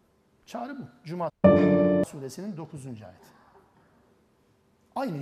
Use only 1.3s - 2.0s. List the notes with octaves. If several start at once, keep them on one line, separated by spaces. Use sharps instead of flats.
F#2 D3 F3 D5